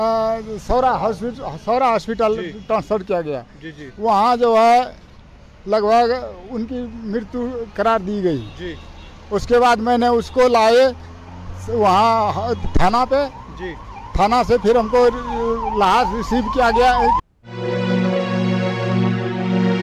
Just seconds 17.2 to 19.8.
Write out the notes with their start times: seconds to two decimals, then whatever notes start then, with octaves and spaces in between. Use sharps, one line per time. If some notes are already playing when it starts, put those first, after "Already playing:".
17.42 A#2 F#3 B4
17.89 C#5
18.36 A#2 F#3
19.29 A#2 F#3 A#4